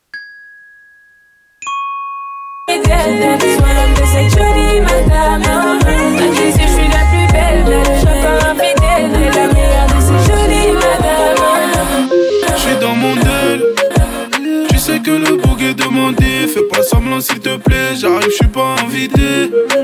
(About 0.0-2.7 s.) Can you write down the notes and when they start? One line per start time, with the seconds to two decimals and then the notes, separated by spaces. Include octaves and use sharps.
0.14 G#6
1.62 C#6 D#7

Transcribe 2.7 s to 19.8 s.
infidèle. Sois l'homme de cette jolie madame. Yeux, je suis la plus belle, belle, je pas infidèle. La meilleure de ces jolies madames. Je suis dans mon aile. Tu sais que le bouc est demandé. Fais pas semblant s'il te plaît. J'arrive, je suis pas invité.